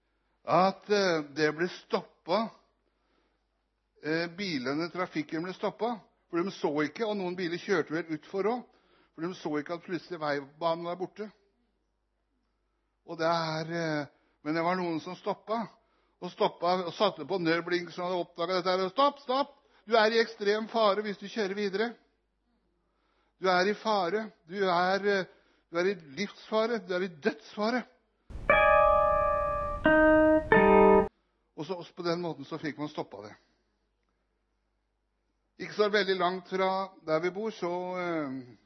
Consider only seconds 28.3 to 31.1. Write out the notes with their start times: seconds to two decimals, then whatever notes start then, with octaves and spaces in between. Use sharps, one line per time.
28.50 D5 D#5 G#5
29.86 D#4
30.52 G3 D#4 A4